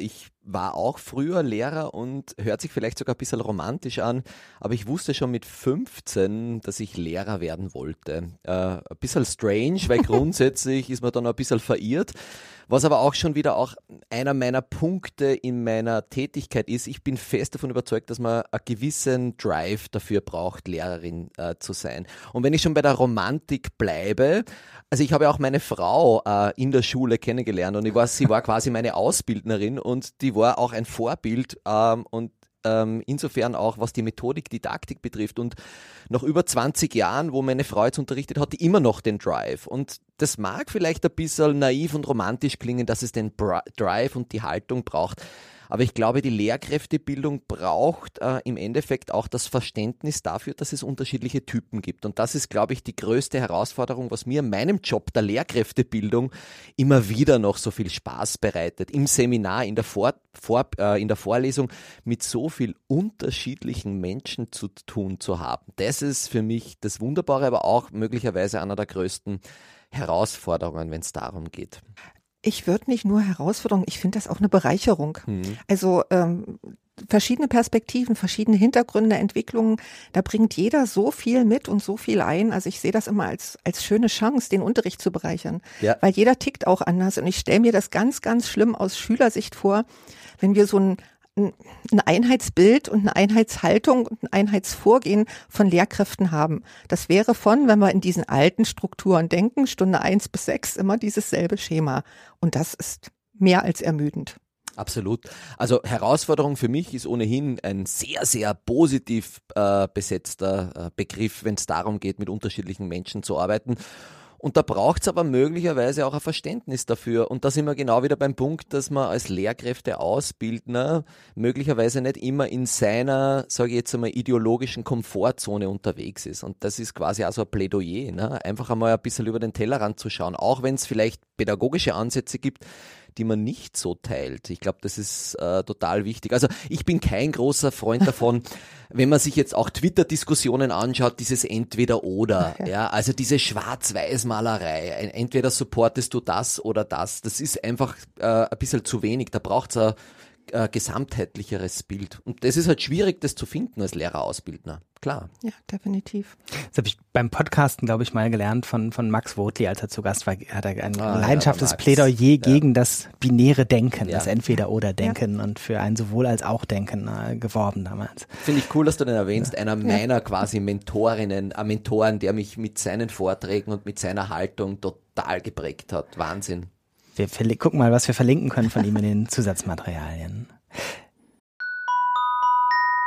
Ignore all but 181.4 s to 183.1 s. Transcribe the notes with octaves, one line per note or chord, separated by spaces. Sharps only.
F#6
B5
D#6
B5
A#6